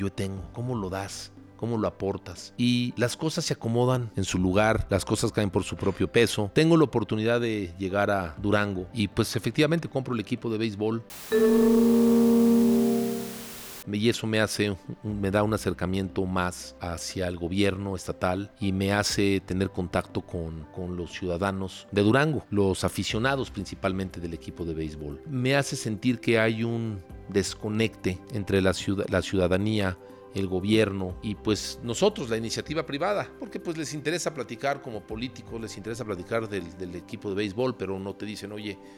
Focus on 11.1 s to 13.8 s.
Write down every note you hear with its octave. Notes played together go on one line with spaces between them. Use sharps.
C3 G3 A#3 A4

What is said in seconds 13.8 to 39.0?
y eso me hace, me da un acercamiento más hacia el gobierno estatal y me hace tener contacto con, con los ciudadanos de Durango, los aficionados principalmente del equipo de béisbol. Me hace sentir que hay un desconecte entre la, ciudad, la ciudadanía el gobierno y pues nosotros, la iniciativa privada, porque pues les interesa platicar como políticos, les interesa platicar del, equipo de béisbol, pero no te dicen, oye,